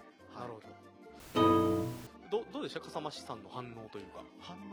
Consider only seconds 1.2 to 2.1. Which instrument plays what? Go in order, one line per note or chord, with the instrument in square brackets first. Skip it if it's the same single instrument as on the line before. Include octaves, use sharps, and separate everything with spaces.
[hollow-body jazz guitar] B1 G2 E4 A4 D#5 B5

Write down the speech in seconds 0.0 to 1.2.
なるほど。